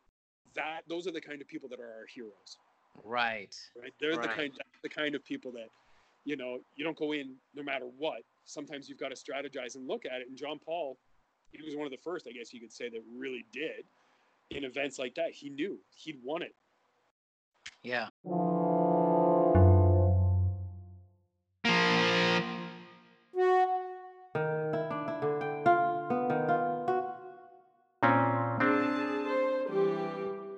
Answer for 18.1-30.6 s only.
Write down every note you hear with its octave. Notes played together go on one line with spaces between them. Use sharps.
D3 E3 F3
F#2
F3 A#3
F#4
D#3
E4
D4
E4
D3
G5
F4
B3
D#3
F4
F#4
A#2 C4 C#4
C4 D4 G#4 A5
C5
E3 G3 G4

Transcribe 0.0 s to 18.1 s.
that those are the kind of people that are our heroes. Right. Right? They're the Right. kind the kind of people that, you know, you don't go in no matter what. Sometimes you've got to strategize and look at it. And John Paul, he was one of the first, I guess you could say, that really did in events like that. He knew he'd won it. Yeah.